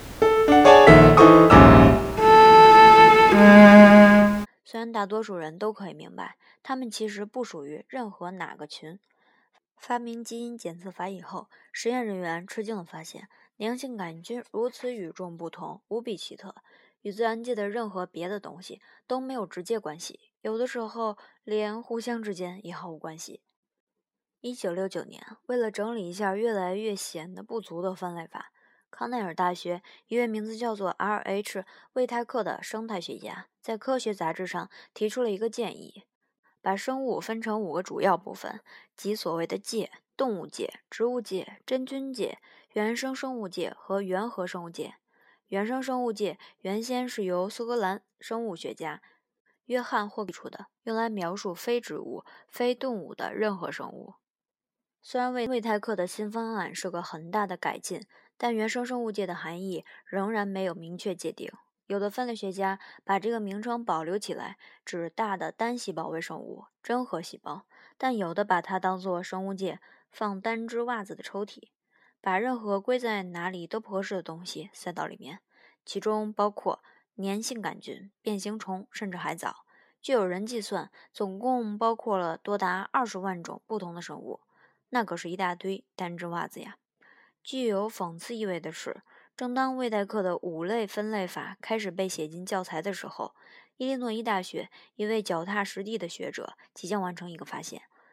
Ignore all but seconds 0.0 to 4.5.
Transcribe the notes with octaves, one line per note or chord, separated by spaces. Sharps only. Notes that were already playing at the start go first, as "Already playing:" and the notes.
A4
D4 F#5
G#4 C#5 D5 F#5 G#5 A5
A#1 D#3 A4 E5 B6
E3 D#4 A4 C5 C#6 D#6
D#1 A#1 G#2 C#4 D6 E6
A4
G#3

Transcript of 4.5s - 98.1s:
虽然大多数人都可以明白，它们其实不属于任何哪个群。发明基因检测法以后，实验人员吃惊地发现，粘性杆菌如此与众不同，无比奇特，与自然界的任何别的东西都没有直接关系，有的时候连互相之间也毫无关系。一九六九年，为了整理一下越来越显得不足的分类法，康奈尔大学一位名字叫做 R.H. 魏泰克的生态学家在科学杂志上提出了一个建议。把生物分成五个主要部分，即所谓的界：动物界、植物界、真菌界、原生生物界和原核生物界。原生生物界原先是由苏格兰生物学家约翰霍提出的，用来描述非植物、非动物的任何生物。虽然魏魏泰克的新方案是个很大的改进，但原生生物界的含义仍然没有明确界定。有的分类学家把这个名称保留起来，指大的单细胞微生物真核细胞；但有的把它当作生物界放单只袜子的抽屉，把任何归在哪里都不合适的东西塞到里面，其中包括粘性杆菌、变形虫，甚至海藻。据有人计算，总共包括了多达二十万种不同的生物，那可是一大堆单只袜子呀！具有讽刺意味的是。正当魏代克的五类分类法开始被写进教材的时候，伊利诺伊大学一位脚踏实地的学者即将完成一个发现。